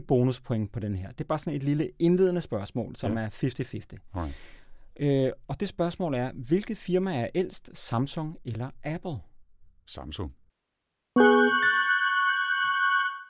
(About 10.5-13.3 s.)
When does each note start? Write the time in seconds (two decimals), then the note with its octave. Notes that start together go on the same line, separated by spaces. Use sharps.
11.16 B3 G#4 C#6 F#6 G6
11.63 A6